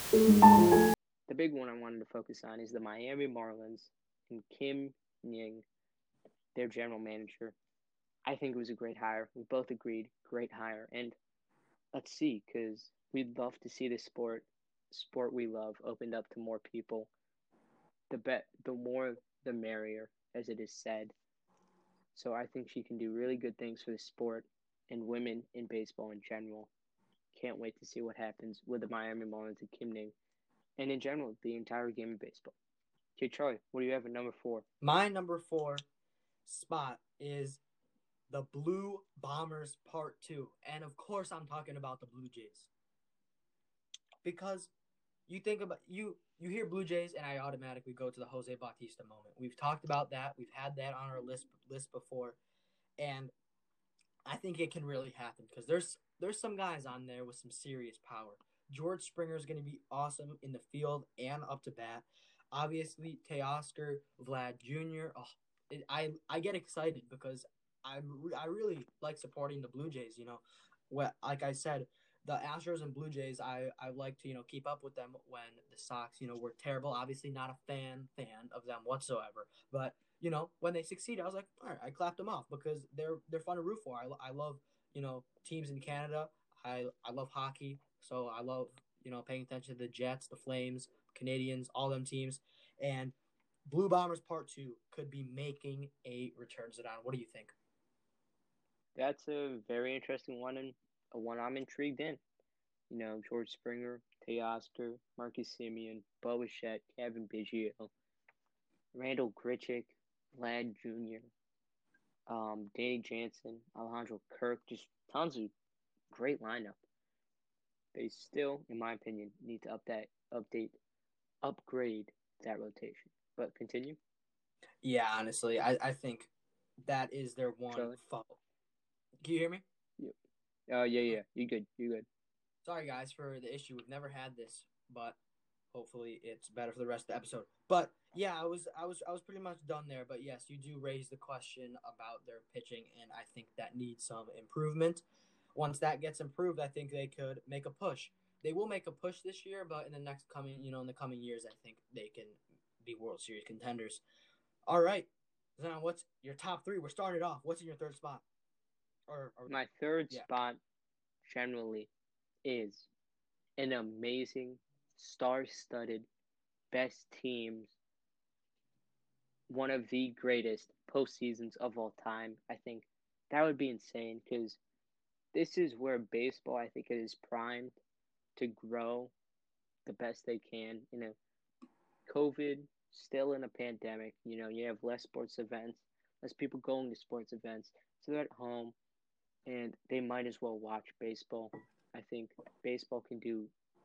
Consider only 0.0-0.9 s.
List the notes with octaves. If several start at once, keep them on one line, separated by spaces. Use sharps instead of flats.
A3
G#2
G#2 A5
F3
A3 G#5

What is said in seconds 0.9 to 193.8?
the big one I wanted to focus on is the Miami Marlins and Kim Ng, their general manager. I think it was a great hire. We both agreed, great hire. And let's see, because we'd love to see this sport, sport we love, opened up to more people. The bet, the more, the merrier, as it is said. So I think she can do really good things for the sport and women in baseball in general. Can't wait to see what happens with the Miami Marlins and Kim Ng, and in general, the entire game of baseball. Okay, Charlie, what do you have at number four? My number four spot is the Blue Bombers Part 2. And of course, I'm talking about the Blue Jays. Because you think about you you hear Blue Jays and I automatically go to the Jose Bautista moment. We've talked about that. We've had that on our list list before. And I think it can really happen because there's there's some guys on there with some serious power. George Springer is going to be awesome in the field and up to bat. Obviously, Teoscar, Vlad Jr. Oh, it, I I get excited because I'm I really like supporting the Blue Jays. You know, what like I said, the Astros and Blue Jays, I I like to you know keep up with them when the Sox you know were terrible. Obviously, not a fan fan of them whatsoever, but you know when they succeed, I was like, all right, I clapped them off because they're they're fun to root for. I I love you know teams in Canada. I I love hockey, so I love you know paying attention to the Jets, the Flames, Canadiens, all them teams, and Blue Bombers Part Two could be making a return. Zidane, what do you think? That's a very interesting one and one I'm intrigued in. You know, George Springer, Teoscar, Marcus Semien, Bo Bichette, Cavan Biggio, Randall Grichuk, Vlad Jr., um, Danny Jansen, Alejandro Kirk, just tons of great lineup. They still, in my opinion, need to update, update, upgrade that rotation. But continue. Yeah, honestly, I, I think that is their one Charlie? fault. Can you hear me? Oh yeah, uh-huh. yeah. You good? You good? Sorry, guys, for the issue. We've never had this, but hopefully it's better for the rest of the episode. But yeah, I was, I was, I was pretty much done there. But yes, you do raise the question about their pitching, and I think that needs some improvement. Once that gets improved, I think they could make a push. They will make a push this year, but in the next coming, you know, in the coming years, I think they can be World Series contenders. All right, Zion, what's your top three? We're started off. What's in your third spot? Or, or My third Yeah. spot generally is an amazing, star-studded, best teams, one of the greatest postseasons of all time. I think that would be insane because this is where baseball, I think, it is primed to grow the best they can. You know, COVID still in a pandemic. You know, you have less sports events, less people going to sports events, so they're at home and they might as well watch baseball. I think baseball can do